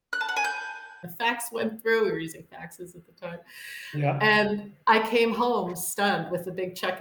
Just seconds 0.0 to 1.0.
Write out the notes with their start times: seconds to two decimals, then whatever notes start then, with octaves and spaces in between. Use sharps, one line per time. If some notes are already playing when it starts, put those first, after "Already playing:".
0.13 F#6
0.21 A5
0.29 F#5
0.37 G#5
0.44 G6